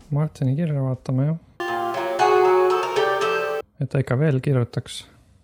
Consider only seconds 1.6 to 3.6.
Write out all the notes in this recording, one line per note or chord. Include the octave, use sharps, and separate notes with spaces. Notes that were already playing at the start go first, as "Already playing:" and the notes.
Already playing: F4 G4
A#2
F#3 A#3
A#2 F#4 G#4
F#3 A#3
F3 A4
A#4
A3 D4 G4 A4
F3 G4 A4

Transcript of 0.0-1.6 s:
Martini kirja vaatama jah,